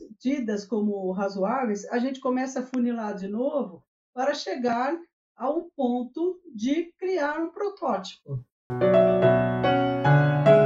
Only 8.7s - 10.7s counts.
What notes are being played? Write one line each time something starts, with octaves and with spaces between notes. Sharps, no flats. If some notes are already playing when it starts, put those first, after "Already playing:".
Already playing: B2
F#3 D5
E5
D5
B2 E5
C#4 F#5
D3 G#5
G#3 E5